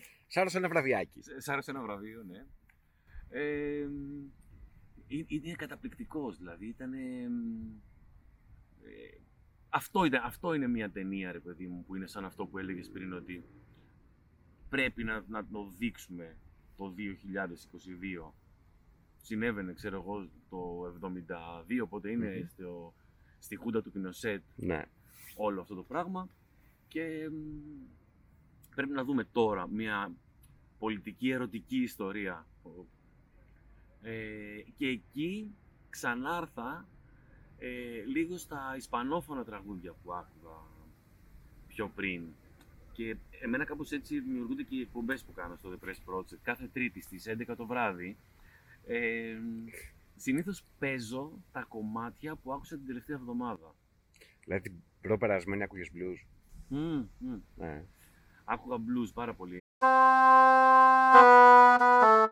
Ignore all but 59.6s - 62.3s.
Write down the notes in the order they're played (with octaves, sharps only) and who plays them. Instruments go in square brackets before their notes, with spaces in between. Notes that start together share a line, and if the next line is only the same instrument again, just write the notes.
[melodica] C4 C5
B3 B4
B3 B4
A3 A4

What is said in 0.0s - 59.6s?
σ' άρεσε ένα βραδιάκι. Σ' άρεσε ένα βραβείο, ναι. Ε, ε, είναι καταπληκτικός, δηλαδή ήταν... ε, αυτό, ήταν, αυτό είναι μια ταινία, ρε παιδί μου, που είναι σαν αυτό που έλεγες πριν, ότι πρέπει να, να το δείξουμε το 2022. Συνέβαινε, ξέρω εγώ, το 72, οπότε είναι Μμμ. στο, στη χούντα του Πινοσέτ Ναι. όλο αυτό το πράγμα και μ, πρέπει να δούμε τώρα μια πολιτική ερωτική ιστορία. Ε, και εκεί ξανάρθα ε, λίγο στα ισπανόφωνα τραγούδια που άκουγα πιο πριν. Και εμένα κάπως έτσι δημιουργούνται και οι εκπομπές που κάνω στο The Press Project. Κάθε Τρίτη στις 11 το βράδυ ε, συνήθως παίζω τα κομμάτια που άκουσα την τελευταία εβδομάδα. Δηλαδή την προπερασμένη άκουγες blues. Μμμ, μμμ. Ναι. Άκουγα blues πάρα πολύ.